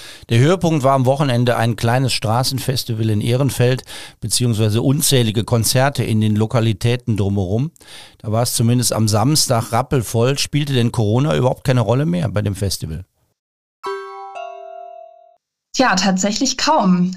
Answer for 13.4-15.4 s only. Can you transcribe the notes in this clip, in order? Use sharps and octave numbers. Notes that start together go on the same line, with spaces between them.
G4 G5 B5 C#6 E6
E5 F5